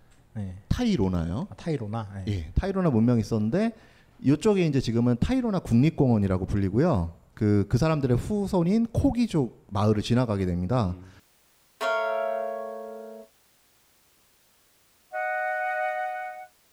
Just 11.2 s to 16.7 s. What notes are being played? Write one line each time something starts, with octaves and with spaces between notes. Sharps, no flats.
A3 A#4 C#5 F5
D#5 F#5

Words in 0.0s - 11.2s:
네. 타이로나요. 아, 타이로나. 예. 예, 타이로나 문명이 있었는데 이쪽에 이제 지금은 타이로나 국립공원이라고 불리고요. 그, 그 사람들의 후손인 코기족 마을을 지나가게 됩니다.